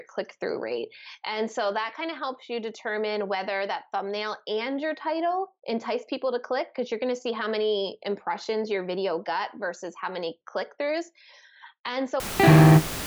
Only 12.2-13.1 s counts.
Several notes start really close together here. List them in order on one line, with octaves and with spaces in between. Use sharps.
G4 E4 D#3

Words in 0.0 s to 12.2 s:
click through rate. And so that kind of helps you determine whether that thumbnail and your title entice people to click because you're going to see how many impressions your video got versus how many click throughs. And so,